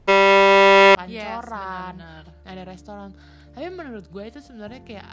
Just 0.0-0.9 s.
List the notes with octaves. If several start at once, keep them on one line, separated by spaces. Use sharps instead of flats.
G3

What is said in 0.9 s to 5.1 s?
pancoran, benar-benar. ada restoran. Tapi menurut gue itu sebenarnya kayak